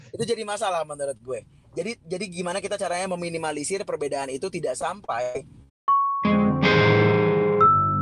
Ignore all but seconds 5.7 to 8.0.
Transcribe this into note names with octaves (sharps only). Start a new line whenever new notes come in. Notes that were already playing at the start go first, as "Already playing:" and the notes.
C#6
F2 D3 G#3 C4
A2 D#3 E3 G3 G#4 C5
G1 E6